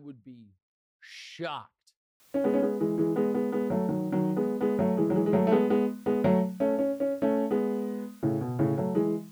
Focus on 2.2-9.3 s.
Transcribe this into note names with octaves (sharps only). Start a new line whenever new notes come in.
C#4
G#3 B3
C#4
G#3 B3
E3 G#3
E3 G#3
G#3 B3
G#3 B3
G#3 B3
F#3 A3
D#3 F#3
D#3 F#3
G#3 B3
G#3 B3
F#3 A3
E3 G#3
F#3
E3 G#3
G#3
F#3 A3
A3
G#3 B3
G#3 B3
G#3 B3
F#3 A3
A3 C#4
C#4
C#4
A3 C#4
G#3 B3
A2 C#3
B2
A2 C#3
F#3 A3
E3 G#3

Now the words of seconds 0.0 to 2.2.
would be shocked